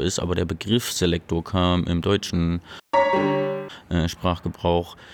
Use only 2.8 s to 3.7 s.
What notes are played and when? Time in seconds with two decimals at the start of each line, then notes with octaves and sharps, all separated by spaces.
2.93 C#5 A#5 B6
3.13 D3 G3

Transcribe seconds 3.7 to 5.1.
äh, Sprachgebrauch